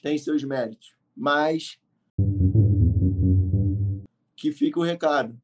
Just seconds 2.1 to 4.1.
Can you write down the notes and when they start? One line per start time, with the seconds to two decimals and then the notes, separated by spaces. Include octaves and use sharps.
2.18 G2
2.40 F#2
2.54 A2
2.60 G2
2.81 E2
3.01 F#2
3.22 F#2
3.53 G2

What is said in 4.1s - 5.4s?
que fique o recado.